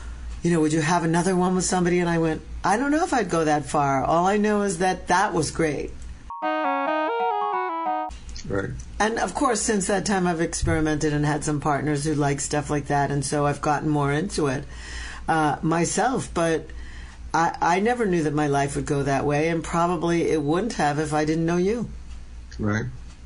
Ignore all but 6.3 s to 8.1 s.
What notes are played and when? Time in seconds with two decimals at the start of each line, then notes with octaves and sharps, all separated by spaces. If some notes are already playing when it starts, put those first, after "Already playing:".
Already playing: A#5 C#6
6.42 D#4 F#5 A#5
6.64 C#4 F#5 A#5
6.86 D#4 E5 G#5
7.09 A#4
7.20 F#5 A#5
7.31 G#4
7.41 C#6
7.53 F#4 G#5 B5
7.69 E4
7.86 D#4 F#5 A#5